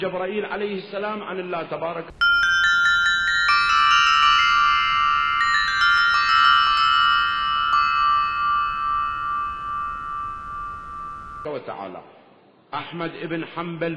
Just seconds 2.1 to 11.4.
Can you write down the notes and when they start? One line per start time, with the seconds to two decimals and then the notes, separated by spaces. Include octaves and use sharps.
2.21 F6
2.43 G6
2.64 A6
2.85 A6
3.06 A6
3.28 A#6
3.48 D6 D7
3.69 E6 E7
3.91 F6 F7
4.06 E6 E7
4.22 D6 D7
4.39 C7
5.41 A#6
5.54 A6
5.68 G6
5.81 F6
5.98 F6
6.14 D6
6.29 E6
6.45 F6
6.67 D6
6.77 E6
7.73 D6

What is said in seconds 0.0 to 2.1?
جبرائيل عليه السلام عن الله تبارك